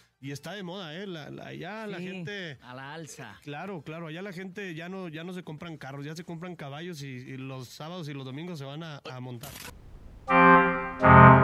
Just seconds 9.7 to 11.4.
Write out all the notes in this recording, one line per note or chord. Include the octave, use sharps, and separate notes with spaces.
F3 C4 G4
F2 C3 F3 G#3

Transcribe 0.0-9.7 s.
y está de moda, ¿eh? La- la- allá la gente... A la alza. Claro, claro, allá la gente ya no, ya no se compran carros, ya se compran caballos y, y los sábados y los domingos se van a, a montar.